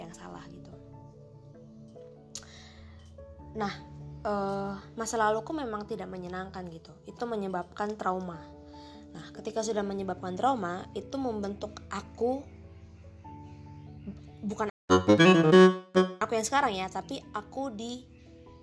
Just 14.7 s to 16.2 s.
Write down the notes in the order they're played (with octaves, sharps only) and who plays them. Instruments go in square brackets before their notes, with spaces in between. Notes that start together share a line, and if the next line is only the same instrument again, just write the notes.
[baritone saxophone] F#2
G#2
E3
F#3
E3
D#3
F#3
F#3